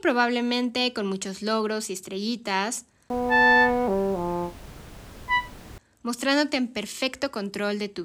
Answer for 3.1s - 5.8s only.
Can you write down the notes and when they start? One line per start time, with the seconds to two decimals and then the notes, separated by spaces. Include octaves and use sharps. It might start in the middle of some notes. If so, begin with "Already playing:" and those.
Already playing: B3
3.31 A5
3.88 G3
4.16 F3
5.30 B5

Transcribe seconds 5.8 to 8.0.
mostrándote en perfecto control de tu